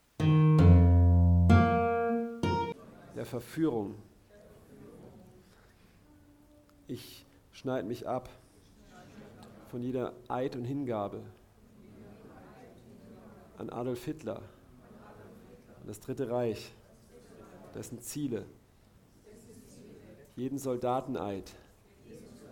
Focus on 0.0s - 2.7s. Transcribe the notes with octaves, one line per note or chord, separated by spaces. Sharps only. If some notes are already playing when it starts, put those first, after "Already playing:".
D#3
F2
A#3
A#4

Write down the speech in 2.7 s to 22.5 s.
der Verführung. Ich schneide mich ab von jeder Eid und Hingabe an Adolf Hitler, das Dritte Reich, dessen Ziele, jeden Soldateneid,